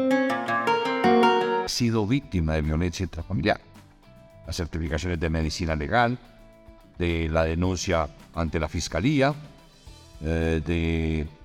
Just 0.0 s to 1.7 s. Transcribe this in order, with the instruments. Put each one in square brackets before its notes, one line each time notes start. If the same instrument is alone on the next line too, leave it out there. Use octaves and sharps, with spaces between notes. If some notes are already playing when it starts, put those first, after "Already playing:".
Already playing: [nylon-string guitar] C4
[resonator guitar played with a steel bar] C#4
A#2
A#2
A#4
C4
[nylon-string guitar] A#3 [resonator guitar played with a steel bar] F#4
[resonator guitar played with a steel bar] A#4
F#3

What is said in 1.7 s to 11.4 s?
sido víctima de violencia intrafamiliar. Las certificaciones de medicina legal, de la denuncia ante la fiscalía, eh, de